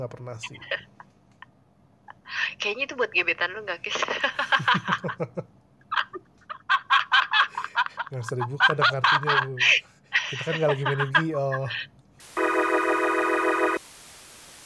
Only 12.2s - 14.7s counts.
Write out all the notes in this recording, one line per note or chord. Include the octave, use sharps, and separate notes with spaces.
E4 F#4 G#4 B4 D#5